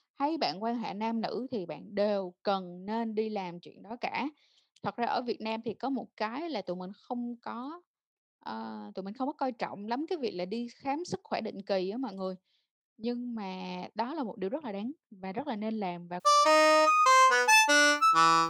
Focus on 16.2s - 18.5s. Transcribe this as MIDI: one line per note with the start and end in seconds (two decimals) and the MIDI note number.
16.26 16.41 74
16.45 16.82 63
16.86 17.02 87
17.06 17.25 72
17.31 17.42 59
17.48 17.61 81
17.69 17.92 62
18.02 18.10 88
18.15 18.43 52